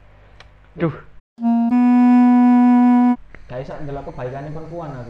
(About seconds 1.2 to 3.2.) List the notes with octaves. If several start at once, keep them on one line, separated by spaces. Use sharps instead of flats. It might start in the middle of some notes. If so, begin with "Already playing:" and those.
A#3
B3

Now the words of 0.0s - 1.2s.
duh